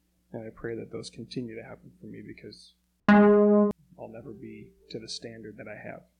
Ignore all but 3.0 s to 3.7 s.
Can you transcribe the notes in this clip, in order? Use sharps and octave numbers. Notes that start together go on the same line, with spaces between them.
G#3